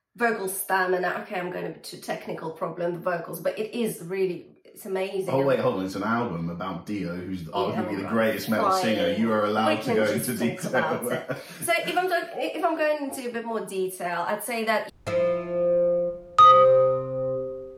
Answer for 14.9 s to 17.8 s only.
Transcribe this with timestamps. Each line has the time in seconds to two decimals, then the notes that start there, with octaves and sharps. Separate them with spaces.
15.07 F3 E4
16.38 C3 D#6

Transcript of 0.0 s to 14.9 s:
vocal stamina. Okay, I'm going to too technical problem the vocals, but it is really it's amazing. Oh wait, hold on. It's an album about Dio, who's arguably the greatest metal Fine. singer. You are allowed to go into detail. So if I'm talk- if I'm going into a bit more detail, I'd say that